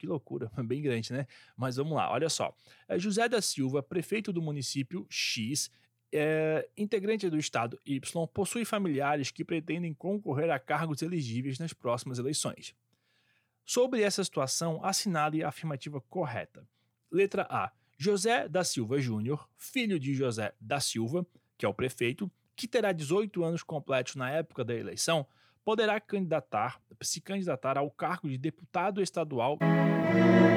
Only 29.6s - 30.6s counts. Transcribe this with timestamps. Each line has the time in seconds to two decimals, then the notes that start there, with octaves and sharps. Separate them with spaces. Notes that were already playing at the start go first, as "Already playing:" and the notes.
Already playing: E3 G#3 C#4 E4
30.03 A#2 F#3 A#3 E4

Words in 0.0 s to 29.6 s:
loucura, bem grande, né? Mas vamos lá, olha só. É, José da Silva, prefeito do município X, é, integrante do Estado Y possui familiares que pretendem concorrer a cargos elegíveis nas próximas eleições. Sobre essa situação, assinale a afirmativa correta. Letra A. José da Silva Júnior, filho de José da Silva, que é o prefeito, que terá 18 anos completos na época da eleição, poderá candidatar, se candidatar ao cargo de deputado estadual